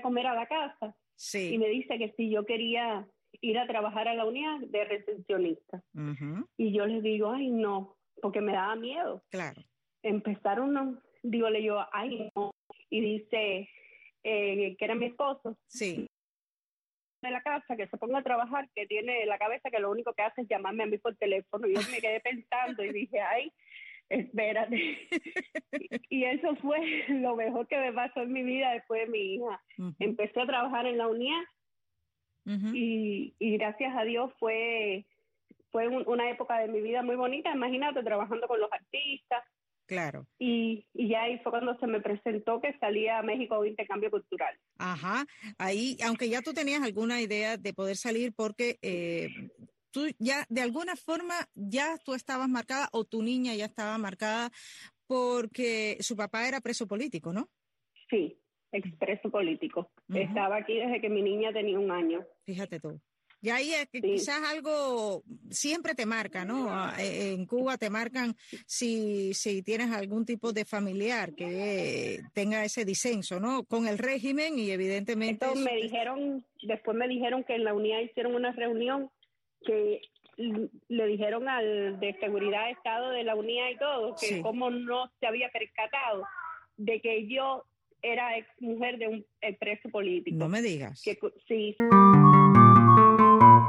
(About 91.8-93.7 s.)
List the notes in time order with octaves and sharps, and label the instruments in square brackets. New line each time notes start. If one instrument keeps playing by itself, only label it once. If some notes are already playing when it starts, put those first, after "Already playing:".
Already playing: [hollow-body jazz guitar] A#3
[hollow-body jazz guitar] G3 [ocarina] D6
[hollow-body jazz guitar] D3
[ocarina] C#6
[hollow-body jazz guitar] G3
[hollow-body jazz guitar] A#2 [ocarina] D6
[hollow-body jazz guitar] A#2
[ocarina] C#6
[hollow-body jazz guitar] A3
[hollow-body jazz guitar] A3 [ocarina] C6
[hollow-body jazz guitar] A#2 [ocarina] B5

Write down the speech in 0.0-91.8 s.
comer a la casa sí. y me dice que si yo quería ir a trabajar a la unidad de recepcionista. Y yo les digo, ay, no, porque me daba miedo. Claro. Empezaron, digo, le yo, ay, no. Y dice, eh, que era mi esposo. Sí. De la casa, que se ponga a trabajar, que tiene la cabeza que lo único que hace es llamarme a mí por teléfono. Y yo me quedé pensando y dije, ay, espérate. y eso fue lo mejor que me pasó en mi vida después de mi hija. Empecé a trabajar en la unidad y, y, gracias a Dios fue, fue una época de mi vida muy bonita, imagínate, trabajando con los artistas. Claro. Y, y ya ahí fue cuando se me presentó que salía a México un intercambio cultural. Ajá, ahí, aunque ya tú tenías alguna idea de poder salir porque eh, tú ya de alguna forma ya tú estabas marcada o tu niña ya estaba marcada porque su papá era preso político, ¿no? Sí, expreso político. Estaba aquí desde que mi niña tenía un año. Fíjate tú. Y ahí es que quizás algo siempre te marca, ¿no? E, en Cuba te marcan si, si tienes algún tipo de familiar que tenga ese disenso, ¿no? Con el régimen y evidentemente... Esto me dijeron, después me dijeron que en la unidad hicieron una reunión que le dijeron al de seguridad de Estado de la unidad y todo, que como no se había percatado de que yo era ex mujer de un preso político. No me digas. Que, sí,